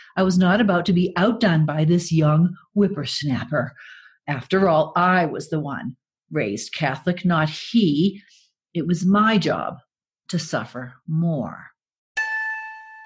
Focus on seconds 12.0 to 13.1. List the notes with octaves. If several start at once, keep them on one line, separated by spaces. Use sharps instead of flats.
A5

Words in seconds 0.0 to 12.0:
I was not about to be outdone by this young whippersnapper. After all, I was the one raised Catholic, not he. It was my job to suffer more.